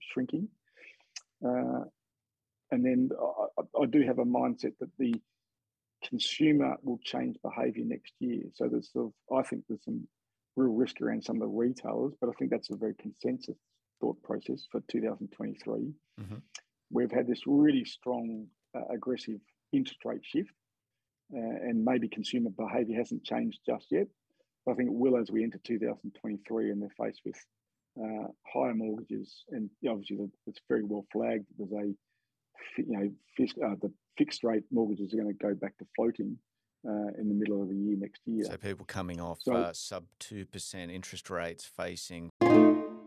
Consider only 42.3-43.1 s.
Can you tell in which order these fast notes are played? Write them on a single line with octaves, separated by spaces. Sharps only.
F4 C#4 D#4 A3